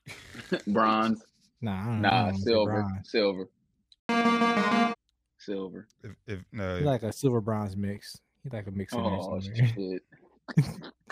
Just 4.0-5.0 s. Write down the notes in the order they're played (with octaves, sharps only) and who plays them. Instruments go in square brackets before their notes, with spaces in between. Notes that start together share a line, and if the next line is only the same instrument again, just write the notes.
[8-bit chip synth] A#3
A#3
A#3
G#3
A#3